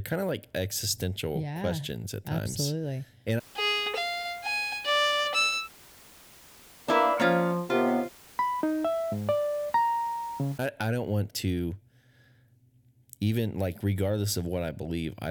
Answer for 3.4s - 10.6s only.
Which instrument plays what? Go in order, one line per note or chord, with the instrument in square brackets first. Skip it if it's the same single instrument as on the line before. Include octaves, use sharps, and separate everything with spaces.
[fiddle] G#4
F5
G#5
D5
E6
[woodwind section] A#3 [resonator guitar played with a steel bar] D4 E4 B4
[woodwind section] F3 [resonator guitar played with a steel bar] A#3 C#4 F4
[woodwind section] D#2 C3 B3 [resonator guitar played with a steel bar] F4
[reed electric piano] B5
D#4
E5
G#2
D5
A#5
C#3